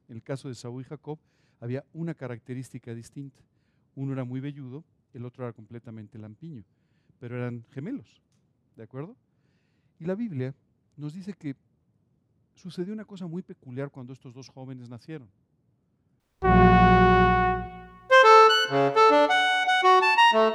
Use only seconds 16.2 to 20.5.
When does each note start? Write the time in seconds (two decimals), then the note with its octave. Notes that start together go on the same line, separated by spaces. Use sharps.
16.44 A#1 F#3 F#4
18.11 C5
18.24 A4
18.49 F#6
18.70 C#3
18.96 A4
19.10 D4
19.29 F#5
19.67 F#5
19.84 F#4
20.02 A5
20.17 A#5
20.33 A3